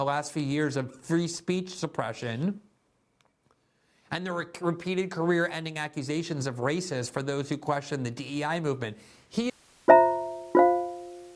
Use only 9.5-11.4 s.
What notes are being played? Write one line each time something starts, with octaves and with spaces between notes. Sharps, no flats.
F4 C5 E5 A#5
F4 C5 F5